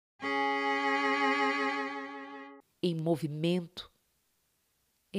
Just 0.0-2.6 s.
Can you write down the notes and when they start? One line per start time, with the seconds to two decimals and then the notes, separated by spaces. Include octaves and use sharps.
0.21 C#4 G#4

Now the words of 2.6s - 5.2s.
Em movimento. É